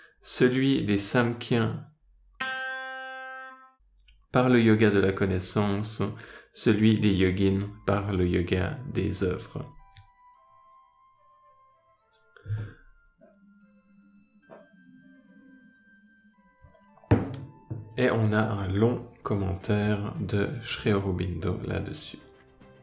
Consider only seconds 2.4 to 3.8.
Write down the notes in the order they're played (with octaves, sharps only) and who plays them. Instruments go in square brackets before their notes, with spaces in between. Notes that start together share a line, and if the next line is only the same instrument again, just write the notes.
[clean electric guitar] C4